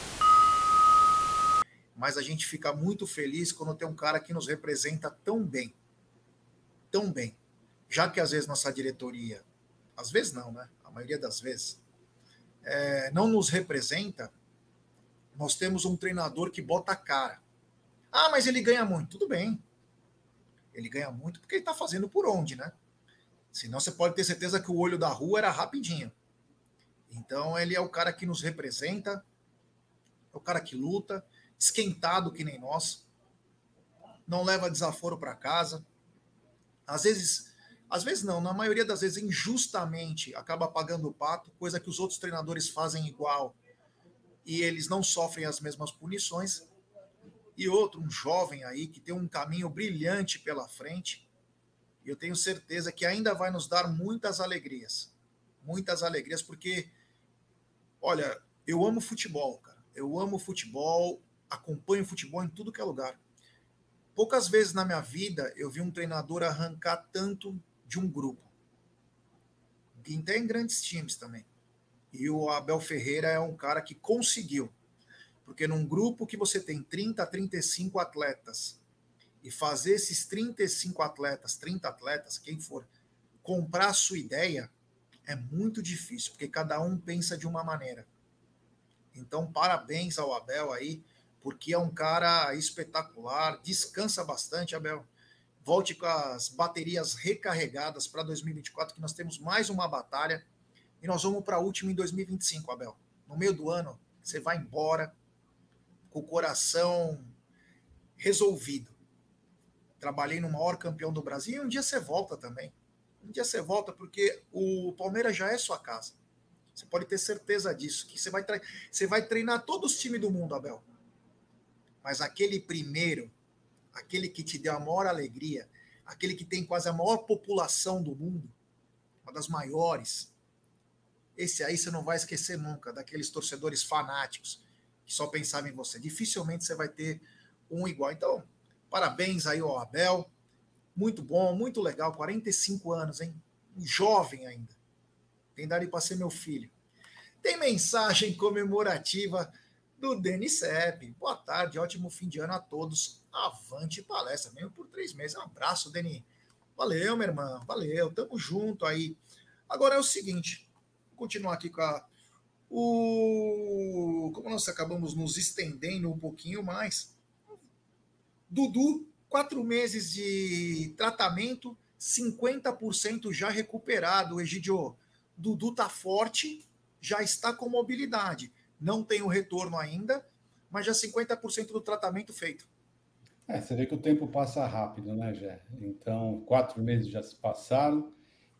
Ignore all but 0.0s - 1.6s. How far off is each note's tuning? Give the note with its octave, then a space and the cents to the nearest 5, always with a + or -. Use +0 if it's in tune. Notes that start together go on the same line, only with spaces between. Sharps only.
D#6 +20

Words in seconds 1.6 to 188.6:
mas a gente fica muito feliz quando tem um cara que nos representa tão bem. Tão bem. Já que às vezes nossa diretoria, às vezes não, né? A maioria das vezes, é, não nos representa, nós temos um treinador que bota a cara. Ah, mas ele ganha muito. Tudo bem. Ele ganha muito porque ele está fazendo por onde, né? Senão você pode ter certeza que o olho da rua era rapidinho. Então ele é o cara que nos representa, é o cara que luta, esquentado que nem nós, não leva desaforo para casa. Às vezes, às vezes não, na maioria das vezes injustamente acaba pagando o pato, coisa que os outros treinadores fazem igual e eles não sofrem as mesmas punições. E outro, um jovem aí que tem um caminho brilhante pela frente, eu tenho certeza que ainda vai nos dar muitas alegrias. Muitas alegrias, porque, olha, eu amo futebol, cara. Eu amo futebol, acompanho futebol em tudo que é lugar. Poucas vezes na minha vida eu vi um treinador arrancar tanto de um grupo. E até em grandes times também. E o Abel Ferreira é um cara que conseguiu. Porque num grupo que você tem 30 a 35 atletas, e fazer esses 35 atletas, 30 atletas, quem for, comprar a sua ideia, é muito difícil, porque cada um pensa de uma maneira. Então, parabéns ao Abel aí, porque é um cara espetacular, descansa bastante, Abel. Volte com as baterias recarregadas para 2024, que nós temos mais uma batalha, e nós vamos para a última em 2025, Abel. No meio do ano, você vai embora com o coração resolvido trabalhei no maior campeão do Brasil, e um dia você volta também. Um dia você volta, porque o Palmeiras já é sua casa. Você pode ter certeza disso, que você vai, você vai treinar todos os times do mundo, Abel. Mas aquele primeiro, aquele que te deu a maior alegria, aquele que tem quase a maior população do mundo, uma das maiores, esse aí você não vai esquecer nunca, daqueles torcedores fanáticos que só pensavam em você. Dificilmente você vai ter um igual. Então, Parabéns aí ao Abel. Muito bom, muito legal. 45 anos, hein? Jovem ainda. Tem dado para ser meu filho. Tem mensagem comemorativa do Denis Sepp. Boa tarde, ótimo fim de ano a todos. Avante palestra, mesmo por três meses. Um abraço, Denis. Valeu, minha irmã. Valeu, tamo junto aí. Agora é o seguinte, vou continuar aqui com a. O, como nós acabamos nos estendendo um pouquinho mais, Dudu, quatro meses de tratamento, 50% já recuperado. Egidio, Dudu tá forte, já está com mobilidade. Não tem o retorno ainda, mas já 50% do tratamento feito. É, você vê que o tempo passa rápido, né, Jé? Então, quatro meses já se passaram